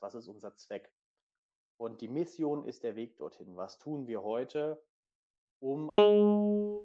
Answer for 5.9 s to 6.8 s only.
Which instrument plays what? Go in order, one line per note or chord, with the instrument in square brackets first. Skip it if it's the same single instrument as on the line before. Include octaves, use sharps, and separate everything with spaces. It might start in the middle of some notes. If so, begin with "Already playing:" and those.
[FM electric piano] G#3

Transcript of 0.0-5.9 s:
Was ist unser Zweck? Und die Mission ist der Weg dorthin. Was tun wir heute, um